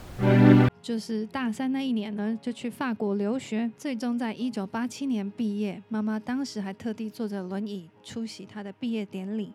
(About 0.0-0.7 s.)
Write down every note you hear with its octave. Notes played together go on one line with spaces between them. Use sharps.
B2 G3 D4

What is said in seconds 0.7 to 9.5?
就是大三那一年呢，就去法国留学，最终在一九八七年毕业。妈妈当时还特地坐着轮椅出席他的毕业典礼。